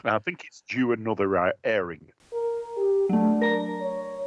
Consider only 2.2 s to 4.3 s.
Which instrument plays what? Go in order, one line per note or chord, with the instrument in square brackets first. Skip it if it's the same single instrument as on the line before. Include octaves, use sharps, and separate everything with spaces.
[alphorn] A#4
G4
[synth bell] F#3 A3 [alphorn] D4
[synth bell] A#4 A#5
[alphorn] C#5